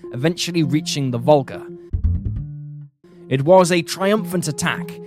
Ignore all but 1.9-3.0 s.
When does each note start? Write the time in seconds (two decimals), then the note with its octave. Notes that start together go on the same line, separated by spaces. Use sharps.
1.93 F2
2.04 F2
2.14 G2
2.25 G#2
2.36 D3